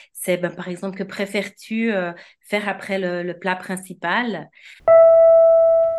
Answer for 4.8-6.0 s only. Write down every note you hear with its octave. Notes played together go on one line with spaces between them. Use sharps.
E5